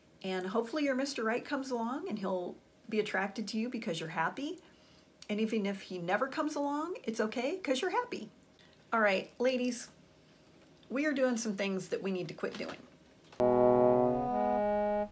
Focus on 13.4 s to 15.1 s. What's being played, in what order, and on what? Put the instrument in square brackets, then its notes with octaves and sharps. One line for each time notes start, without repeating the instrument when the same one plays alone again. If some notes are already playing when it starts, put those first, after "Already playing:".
Already playing: [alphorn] B2 [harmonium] G#3
[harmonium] C#3
B3
G#3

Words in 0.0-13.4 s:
And hopefully, your Mr. Right comes along and he'll be attracted to you because you're happy. And even if he never comes along, it's okay because you're happy. All right, ladies, we are doing some things that we need to quit doing.